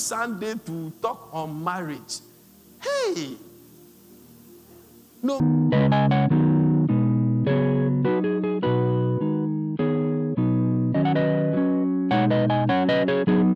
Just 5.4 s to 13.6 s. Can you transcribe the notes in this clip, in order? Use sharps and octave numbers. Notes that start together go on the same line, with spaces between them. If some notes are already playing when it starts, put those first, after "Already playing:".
Already playing: D#3 B3 D#4
C#3 G#3 C#4 B4 D#5
D#5 G#5
C#5 F#5
D#3 F#3 B3 D#4
B2 G#3 B3 D#4
C#3 F#3 B3 G#4 C#5
F#3 D#4 F#4 B4
G#4
G#4
B2 F#3 B3 D#4 F#4 B4
D#3 G#3 D#4
D#3 B3 D#4 G#4 C#5
B2 F#3 B3 D#4
D#3 F#3 C#4 D#5
F#5
B4 D#5
F#3 C#4
B2 G#3 D#4 C#5 F#5
B4 D#5
D#5 G#5
F#3 C#4 C#5 F#5
B4 D#5
G#4 C#5
F#3 B3 D#4 G#4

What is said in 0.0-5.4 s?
Sunday to talk on marriage? Hey, no